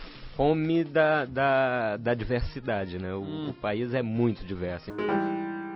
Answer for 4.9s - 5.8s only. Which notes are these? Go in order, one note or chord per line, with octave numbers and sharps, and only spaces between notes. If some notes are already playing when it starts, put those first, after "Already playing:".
Already playing: G#2
G#3
E3 G3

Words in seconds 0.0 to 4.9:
fome da, da, da diversidade, né? O, hum. o país é muito diverso,